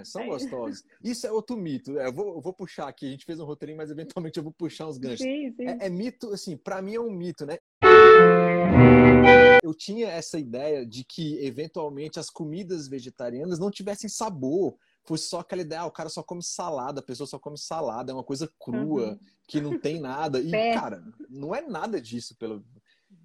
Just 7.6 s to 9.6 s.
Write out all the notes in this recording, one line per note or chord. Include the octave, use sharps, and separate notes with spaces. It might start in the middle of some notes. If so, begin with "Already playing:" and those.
F#4 A4
F3
D#2 B2
B4 G5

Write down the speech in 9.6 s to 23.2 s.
Eu tinha essa ideia de que, eventualmente, as comidas vegetarianas não tivessem sabor. Fosse só aquela ideia, ah, o cara só come salada, a pessoa só come salada, é uma coisa crua, uhum. que não tem nada. E, cara, não é nada disso, pelo,